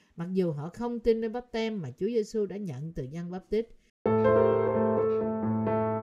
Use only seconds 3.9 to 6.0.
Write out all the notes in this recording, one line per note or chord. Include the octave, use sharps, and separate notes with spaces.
A2 A4
A3 C5
G4 A#4
A3
A4 C5
A3
A3 A4
A3
A2
A3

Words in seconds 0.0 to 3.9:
mặc dù họ không tin nơi bắp tem mà Chúa Giêsu đã nhận từ dân bắp tít.